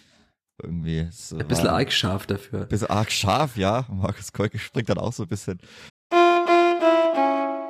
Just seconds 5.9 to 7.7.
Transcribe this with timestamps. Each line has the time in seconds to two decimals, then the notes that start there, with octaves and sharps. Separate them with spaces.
6.13 F4
6.47 F4
6.81 E4
7.15 C#4